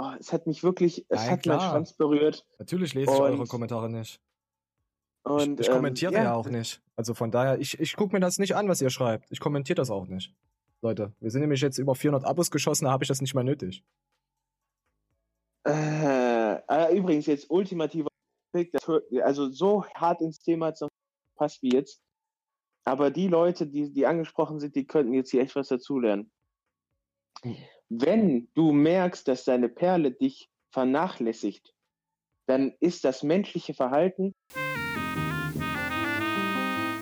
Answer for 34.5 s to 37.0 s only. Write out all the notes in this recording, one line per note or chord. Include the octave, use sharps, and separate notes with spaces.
D3 C5
F1 A#4
F1 D#4
D#2 D#4
D3 F4
F1 D#4
C4 D4
D#4
A2
D4
A2
D#4
G3
C4
A2